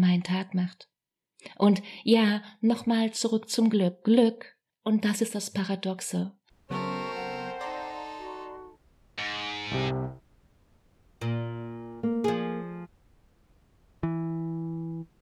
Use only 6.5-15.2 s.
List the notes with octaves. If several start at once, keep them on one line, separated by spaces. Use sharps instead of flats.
C#3 F#3 A3 B3 C4 A#4 C5 C#6
F#5
D#4 A4 D5 A#5 C6
F#4
G#2
C2 C3
A#2
A#3
F3 G#4
E3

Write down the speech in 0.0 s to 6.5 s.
mein Tag macht. Und ja, nochmal zurück zum Glück. Glück, und das ist das Paradoxe,